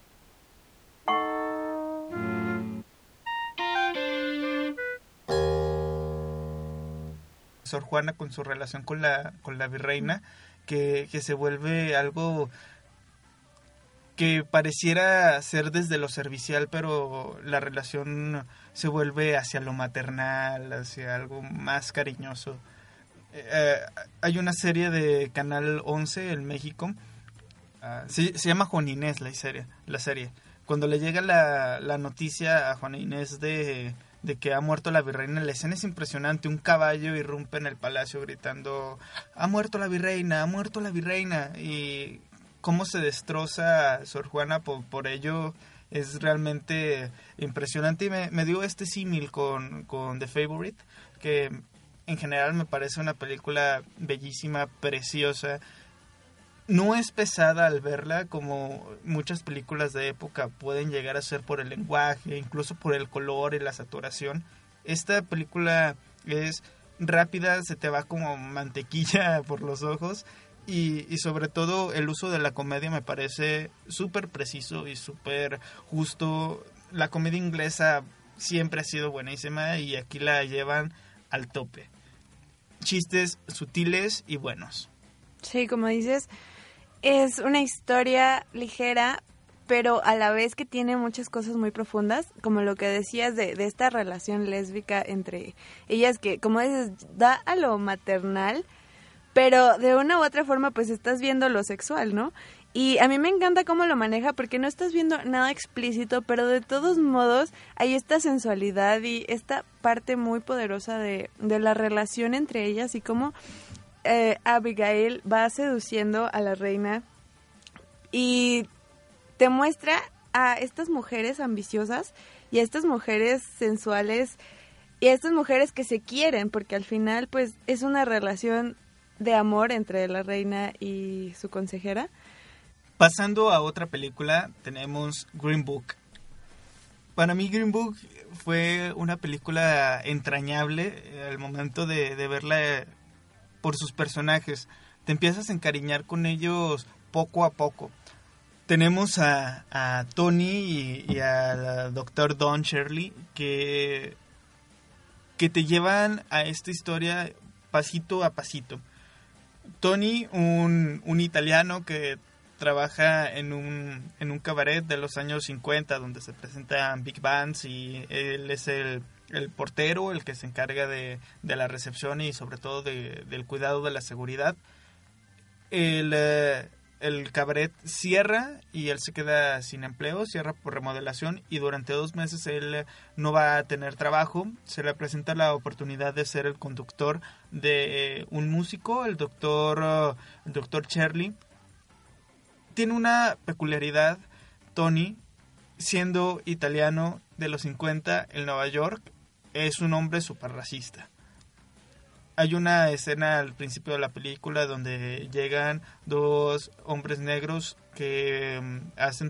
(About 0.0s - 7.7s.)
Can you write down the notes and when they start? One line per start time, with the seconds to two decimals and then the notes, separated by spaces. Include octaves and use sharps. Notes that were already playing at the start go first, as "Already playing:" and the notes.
1.08 D#4 A4 F#5 C#6
2.10 F#2 A2 F4
3.26 A#5
3.59 F4 A#5
3.75 G5
3.96 D4 C5
4.42 C5
4.78 B4
5.29 D#2 G#5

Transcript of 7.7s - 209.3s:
Sor Juana con su relación con la con la virreina que, que se vuelve algo que pareciera ser desde lo servicial pero la relación se vuelve hacia lo maternal hacia algo más cariñoso Eh, hay una serie de Canal 11 en México ah, se, se llama Juan Inés la serie la serie cuando le llega la, la noticia a Juana Inés de, de que ha muerto la virreina, la escena es impresionante. Un caballo irrumpe en el palacio gritando, ha muerto la virreina, ha muerto la virreina. Y cómo se destroza Sor Juana por, por ello es realmente impresionante. Y me, me dio este símil con, con The Favorite, que en general me parece una película bellísima, preciosa no es pesada al verla como muchas películas de época pueden llegar a ser por el lenguaje, incluso por el color y la saturación. Esta película es rápida, se te va como mantequilla por los ojos y, sobre todo el uso de la comedia me parece súper preciso y súper justo. La comedia inglesa siempre ha sido buenísima y aquí la llevan al tope. Chistes sutiles y buenos. Sí, como dices, es una historia ligera, pero a la vez que tiene muchas cosas muy profundas, como lo que decías de, de esta relación lésbica entre ellas, que como dices, da a lo maternal, pero de una u otra forma pues estás viendo lo sexual, ¿no? Y a mí me encanta cómo lo maneja porque no estás viendo nada explícito, pero de todos modos hay esta sensualidad y esta parte muy poderosa de, de la relación entre ellas y cómo eh, Abigail va seduciendo a la reina y te muestra a estas mujeres ambiciosas y a estas mujeres sensuales y a estas mujeres que se quieren porque al final pues es una relación de amor entre la reina y su consejera. Pasando a otra película, tenemos Green Book. Para mí Green Book fue una película entrañable eh, al momento de, verla eh, por sus personajes. Te empiezas a encariñar con ellos poco a poco. Tenemos a, a Tony y, y al doctor Don Shirley que, que te llevan a esta historia pasito a pasito. Tony, un, un italiano que trabaja en un, en un cabaret de los años 50 donde se presentan big bands y él es el, el portero, el que se encarga de, de la recepción y sobre todo de- del cuidado de la seguridad. El, eh, el cabaret cierra y él se queda sin empleo, cierra por remodelación y durante dos meses él no va a tener trabajo. Se le presenta la oportunidad de ser el conductor de eh, un músico, el doctor, el doctor Shirley. Tiene una peculiaridad, Tony, siendo italiano de los 50 en Nueva York, es un hombre súper racista. Hay una escena al principio de la película donde llegan dos hombres negros que mm, hacen